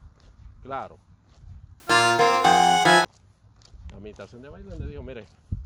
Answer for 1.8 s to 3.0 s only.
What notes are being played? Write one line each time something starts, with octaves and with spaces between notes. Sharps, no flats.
A#2 F4 F6
A#3 C4
F2 G#4 F#5 G5
F3 B4 E5 G#5